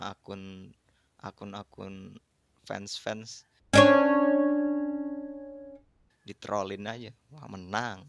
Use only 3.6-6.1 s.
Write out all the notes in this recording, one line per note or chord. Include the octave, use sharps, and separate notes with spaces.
C#4 D4 C#5